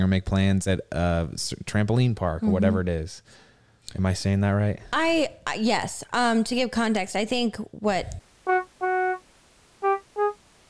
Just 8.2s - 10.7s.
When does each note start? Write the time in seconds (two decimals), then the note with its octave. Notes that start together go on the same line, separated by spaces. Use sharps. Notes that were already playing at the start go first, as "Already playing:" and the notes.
8.47 F#4
8.82 F#4
9.83 G4
10.17 G#4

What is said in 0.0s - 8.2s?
her make plans at a trampoline park or whatever it is. Am I saying that right? I yes. Um, to give context, I think what